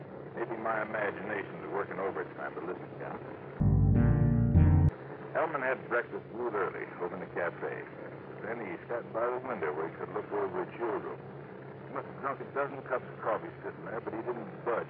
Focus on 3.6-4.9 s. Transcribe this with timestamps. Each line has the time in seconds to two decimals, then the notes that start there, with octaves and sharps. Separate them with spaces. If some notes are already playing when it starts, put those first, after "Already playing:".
Already playing: A1 G2 D3
3.95 A#1 A#2 D3
4.54 F1 F2 D3 D#3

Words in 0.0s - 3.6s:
maybe my imagination is working overtime, but listen, John.